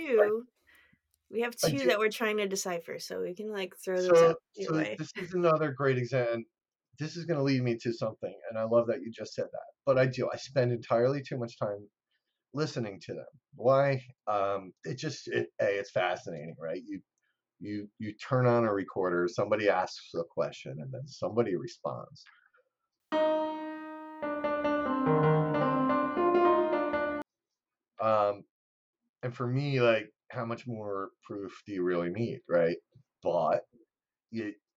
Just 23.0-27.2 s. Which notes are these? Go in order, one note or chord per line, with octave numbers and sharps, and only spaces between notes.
D#4
D4
D4
D4
C4
D#3
D3
D#3
D3
D4
C4
D4
F4
F4
D#4
D4
D4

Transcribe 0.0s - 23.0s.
two. We have two that we're trying to decipher, so we can like throw those so, out. So this is another great example. This is going to lead me to something, and I love that you just said that. But I do. I spend entirely too much time listening to them. Why? Um, it just it, a it's fascinating, right? You you you turn on a recorder, somebody asks a question, and then somebody responds.